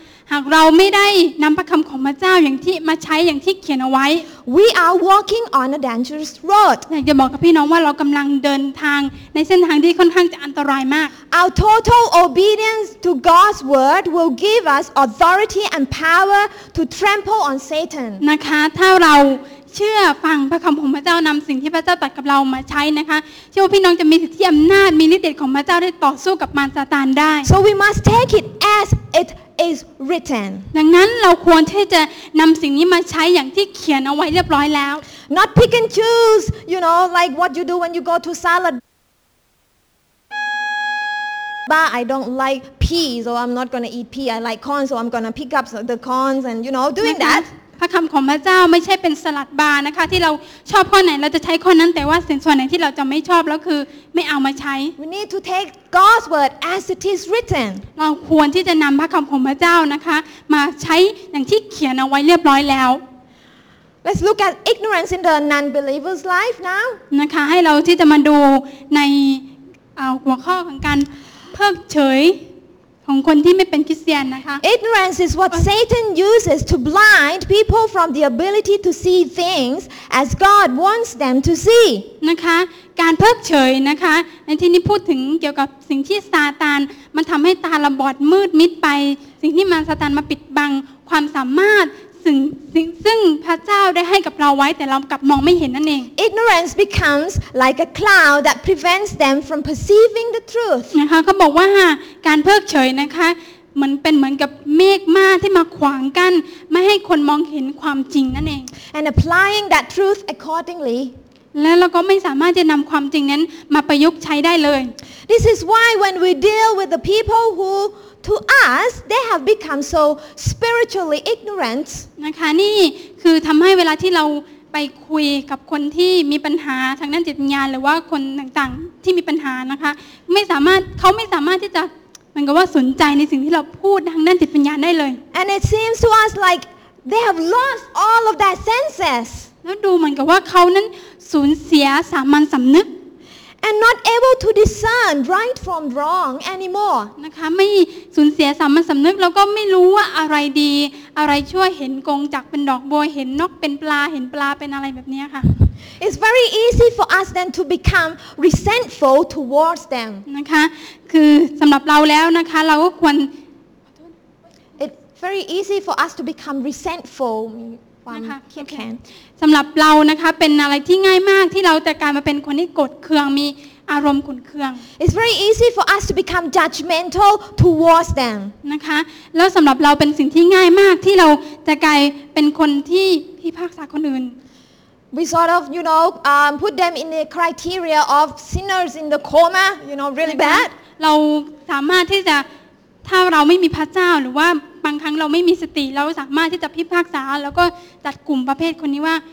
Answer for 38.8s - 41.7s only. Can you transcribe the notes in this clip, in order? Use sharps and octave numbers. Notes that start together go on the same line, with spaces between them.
G#5